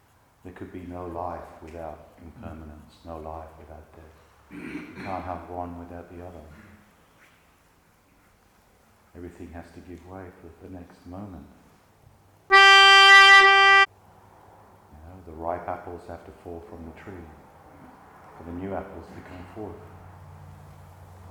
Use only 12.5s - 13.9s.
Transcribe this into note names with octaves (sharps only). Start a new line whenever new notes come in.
G4
G4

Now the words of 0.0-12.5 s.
There could be no life without impermanence, no life without death. You can't have one without the other. Everything has to give way for the next moment.